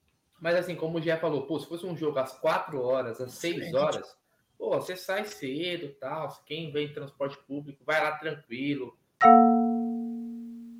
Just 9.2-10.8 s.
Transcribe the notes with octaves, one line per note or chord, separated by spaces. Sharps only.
A#3 A4 F5 F#5 E6 A#6